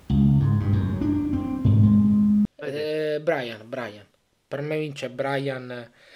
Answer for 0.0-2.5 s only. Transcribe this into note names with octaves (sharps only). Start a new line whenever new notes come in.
C#2
G#2
G2
F#2
D4
C4
G#2
G#3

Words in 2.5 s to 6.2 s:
eh, Brian, Brian. Per me vince Brian.